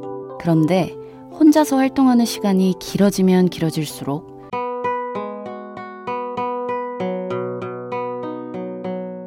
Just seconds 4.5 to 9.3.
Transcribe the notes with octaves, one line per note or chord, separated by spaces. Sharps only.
B3
B4
G#3
F#4
F#4
B3
B3
B4
F#3
B2
B2
B3
D#4
F#3
F#3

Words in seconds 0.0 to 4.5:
그런데 혼자서 활동하는 시간이 길어지면 길어질수록